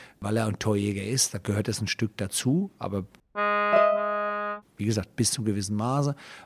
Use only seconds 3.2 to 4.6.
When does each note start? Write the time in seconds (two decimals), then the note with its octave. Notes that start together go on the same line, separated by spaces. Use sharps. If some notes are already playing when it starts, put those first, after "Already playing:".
3.37 G#3
3.73 D#5 E5
3.95 G#3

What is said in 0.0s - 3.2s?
weil er ein Torjäger ist? Da gehört es ein Stück dazu, aber